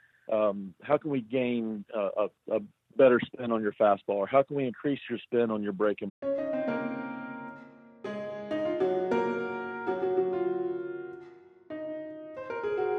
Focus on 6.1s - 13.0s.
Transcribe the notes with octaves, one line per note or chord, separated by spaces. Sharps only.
C#4 C#5
D#4 D#5
C4 C5
A#3 A#4
G#3 G#4
D#4
F4
F#3 F#4
A#3 A#4
F#3 F#4
F#3 F#4
F#3 F#4
F4
D#4
C5
A#4
G#4
F#4